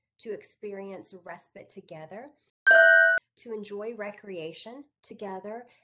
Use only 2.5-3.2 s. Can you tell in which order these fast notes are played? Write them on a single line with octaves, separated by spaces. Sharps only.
G6 E5 F#6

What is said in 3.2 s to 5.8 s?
to enjoy recreation together,